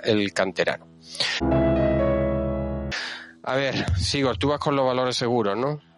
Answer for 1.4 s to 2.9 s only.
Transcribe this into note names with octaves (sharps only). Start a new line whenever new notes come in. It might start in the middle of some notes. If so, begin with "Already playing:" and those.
Already playing: C#2 C3 E3 G#3 F5
E5
D#5
C#5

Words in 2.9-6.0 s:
A ver, Sigor, tú vas con los valores seguros, ¿no?